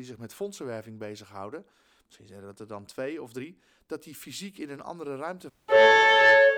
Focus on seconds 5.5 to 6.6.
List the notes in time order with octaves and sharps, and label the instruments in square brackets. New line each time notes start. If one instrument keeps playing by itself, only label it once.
[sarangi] A4 [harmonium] C#5